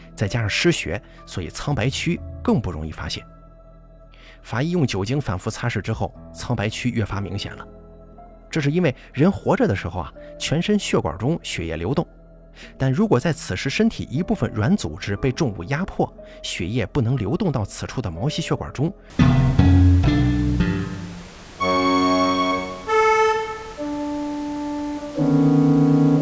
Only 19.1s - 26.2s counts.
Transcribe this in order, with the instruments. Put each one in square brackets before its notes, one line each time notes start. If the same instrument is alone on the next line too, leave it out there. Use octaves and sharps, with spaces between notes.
[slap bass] D1 C3 F3 B3
F2 F3 C#4
B1 D3 D4
G2 F3
[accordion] F#2 C#6
A4
[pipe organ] D4
D3 D#3 B3 C#4